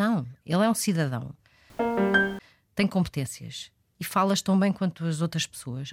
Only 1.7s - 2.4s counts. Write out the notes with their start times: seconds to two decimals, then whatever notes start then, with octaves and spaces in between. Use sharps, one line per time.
1.79 A#3
1.97 G3
2.14 G6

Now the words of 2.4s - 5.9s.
tem competências e falas tão bem quanto as outras pessoas.